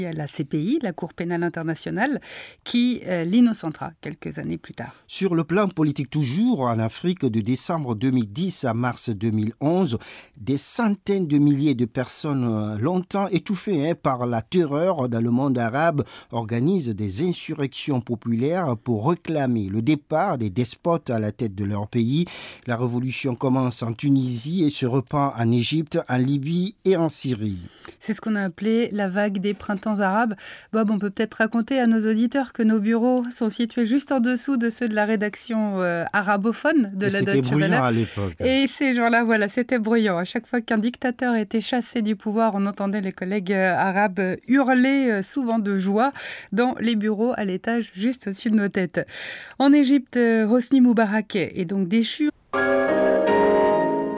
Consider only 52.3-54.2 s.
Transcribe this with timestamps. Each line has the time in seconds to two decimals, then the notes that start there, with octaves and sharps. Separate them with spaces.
52.53 C3 C#5 D6 F6 G#6
52.88 C2 D#4
53.27 F#2 G#3 A#5
53.69 A1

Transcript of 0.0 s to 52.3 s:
à la CPI, la Cour pénale internationale, qui euh, l'innocentera quelques années plus tard. Sur le plan politique toujours, en Afrique, de décembre 2010 à mars 2011, des centaines de milliers de personnes longtemps étouffées hein, par la terreur dans le monde arabe organisent des insurrections populaires pour réclamer le départ des despotes à la tête de leur pays. La révolution commence en Tunisie et se repent en Égypte, en Libye et en Syrie. C'est ce qu'on a appelé la vague des printemps arabes. Bob, on peut peut-être raconter à nos auditeurs que nos bureaux sont situés juste en dessous de ceux de la rédaction euh, arabophone de la Deutsche Welle. C'était bruyant à l'époque. Et ces jours-là, voilà, c'était bruyant. À chaque fois qu'un dictateur était chassé du pouvoir, on entendait les collègues euh, arabes hurler, euh, souvent de joie, dans les bureaux à l'étage juste au-dessus de nos têtes. En Égypte, Hosni Moubarak est donc déchu.